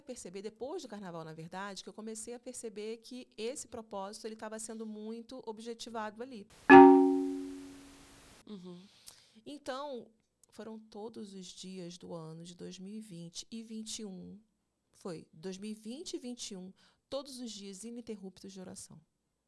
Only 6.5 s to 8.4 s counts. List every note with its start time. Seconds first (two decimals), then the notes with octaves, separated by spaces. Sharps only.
6.70 C#4 F#4 G5 A#5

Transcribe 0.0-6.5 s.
perceber, depois do carnaval, na verdade, que eu comecei a perceber que esse propósito ele estava sendo muito objetivado ali.